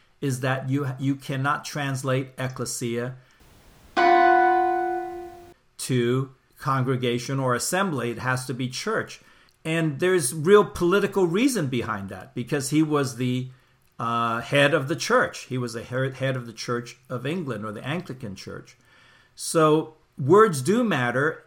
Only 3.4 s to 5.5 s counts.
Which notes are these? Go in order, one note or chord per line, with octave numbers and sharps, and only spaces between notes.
F4 F#5 B5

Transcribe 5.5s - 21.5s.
to congregation or assembly it has to be church and there's real political reason behind that because he was the uh, head of the church. He was the head of the Church of England or the Anglican Church. So words do matter.